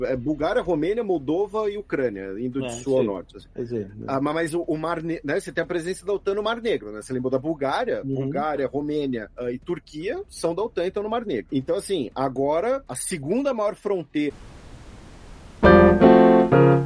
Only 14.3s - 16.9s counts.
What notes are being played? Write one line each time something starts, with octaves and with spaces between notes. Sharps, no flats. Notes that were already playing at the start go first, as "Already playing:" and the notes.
E1 F3 G3 D5 D6 G6
F3 A3 C4 F#4
C#3 F3 A#4